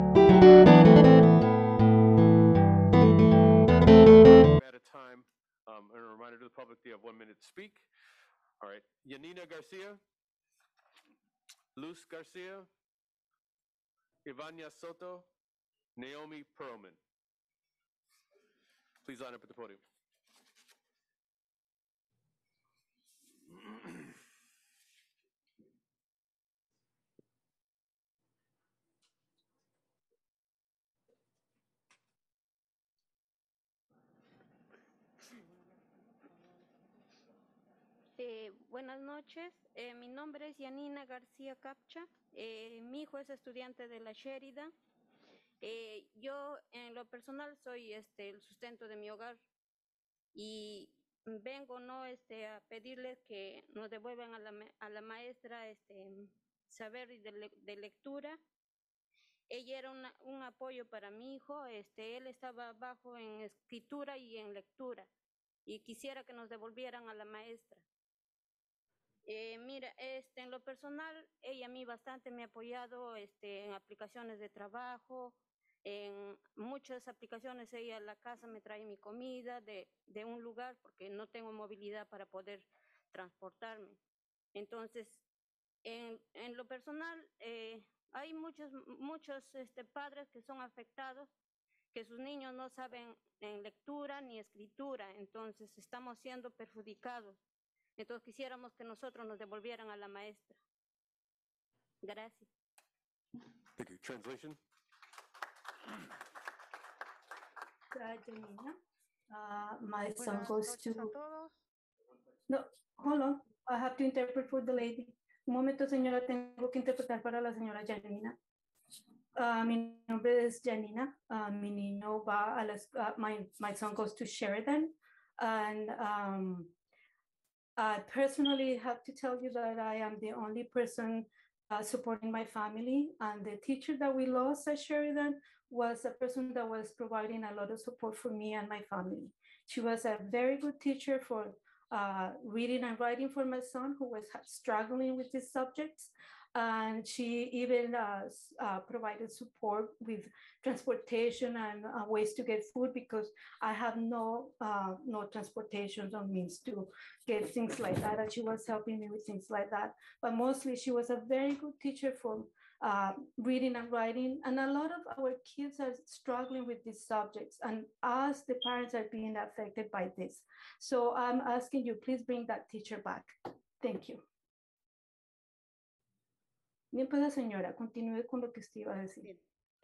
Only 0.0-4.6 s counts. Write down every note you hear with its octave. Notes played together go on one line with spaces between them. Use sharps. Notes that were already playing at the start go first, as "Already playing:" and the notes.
Already playing: D2 F#3
E4 G4
F#3 G4
D4 F#4
E3 B3 D4
A3 C4
D4
A2 A3 C4
B3
A2
A2
E3
G2
E3 B3
A3
A3
G2
E2 B3
B3
A3 C4
E2 A3
A3 C4
D3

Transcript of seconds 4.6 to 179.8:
at a time. Um, And a reminder to the public, they have one minute to speak. All right, Yanina Garcia, Luz Garcia, Ivania Soto, Naomi Pearlman. Please line up at the podium. Eh, buenas noches, Eh, mi nombre es Yanina García Capcha, Eh, mi hijo es estudiante de la Sheridan. Eh, yo en lo personal soy este, el sustento de mi hogar y vengo no este, a pedirles que nos devuelvan a la, maestra este, saber de, de lectura. Ella era un apoyo para mi hijo, este, él estaba bajo en escritura y en lectura y quisiera que nos devolvieran a la maestra. Eh, mira, este, en lo personal, ella a mí bastante me ha apoyado este, en aplicaciones de trabajo, en muchas aplicaciones ella a la casa me trae mi comida de, un lugar porque no tengo movilidad para poder transportarme. Entonces, en, en lo personal, eh, hay muchos, muchos este, padres que son afectados, que sus niños no saben en lectura ni escritura, entonces estamos siendo perjudicados. Entonces quisiéramos que nosotros nos devolvieran a la maestra. Gracias. Thank you. Translation? Uh, Janina, my son goes to. No, hold on. I have to interpret for the lady. Un momento, señora, tengo que interpretar para la señora Janina. Uh, mi nombre es Janina. Uh, mi niño va a las, uh, my, my son goes to Sheridan. And um, I personally have to tell you that I am the only person uh, supporting my family. And the teacher that we lost at Sheridan was a person that was providing a lot of support for me and my family. She was a very good teacher for uh, reading and writing for my son who was struggling with these subjects. And she even uh, uh, provided support with transportation and uh, ways to get food because I have no no transportation or means to get things like that. And she was helping me with things like that. But mostly, she was a very good teacher for uh, reading and writing. And a lot of our kids are struggling with these subjects, and us, the parents, are being affected by this. So I'm asking you, please bring that teacher back. Thank you. Bien, pues señora, continúe con lo que usted iba a decir.